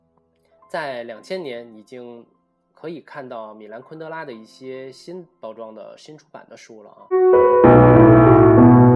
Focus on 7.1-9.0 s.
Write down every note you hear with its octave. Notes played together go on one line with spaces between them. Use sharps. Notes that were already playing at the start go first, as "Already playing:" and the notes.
Already playing: F#4
B4
B1
A2
F#4
B2